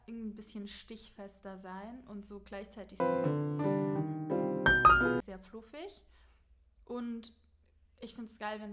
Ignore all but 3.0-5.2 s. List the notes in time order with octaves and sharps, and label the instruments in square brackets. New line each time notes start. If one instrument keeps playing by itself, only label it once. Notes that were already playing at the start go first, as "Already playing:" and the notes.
Already playing: [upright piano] F3 C4 F4 B4
D3
G3 D4
D#3
G3 C4 F4
[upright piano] B2 [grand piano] G6
[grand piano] D#6
F6
[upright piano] B3 F4 G#4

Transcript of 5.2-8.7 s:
sehr fluffig. Und ich finde es geil, wenn